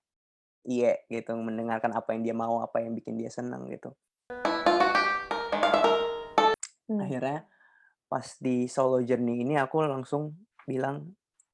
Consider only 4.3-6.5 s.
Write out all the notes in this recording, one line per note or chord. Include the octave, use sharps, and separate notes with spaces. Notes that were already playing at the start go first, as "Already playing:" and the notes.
Already playing: B3
E4
F4
F#4
G4
A#4
D#3 G#3
F5
E5
A#4
A4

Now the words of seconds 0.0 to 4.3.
Iye gitu, mendengarkan apa yang dia mau, apa yang bikin dia senang gitu.